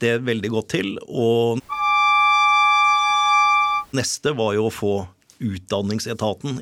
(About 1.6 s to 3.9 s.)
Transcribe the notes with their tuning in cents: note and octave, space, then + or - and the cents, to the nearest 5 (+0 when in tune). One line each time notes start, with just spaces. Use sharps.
G#5 +0 D6 +0